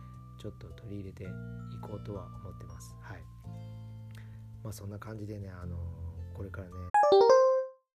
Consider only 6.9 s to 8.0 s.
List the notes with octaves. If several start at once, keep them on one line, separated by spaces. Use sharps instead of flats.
G#5
D5
G4
A#4
C5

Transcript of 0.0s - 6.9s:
ちょっと取り入れていこうとは思ってます。はい。まあそんな感じでねあのこれからね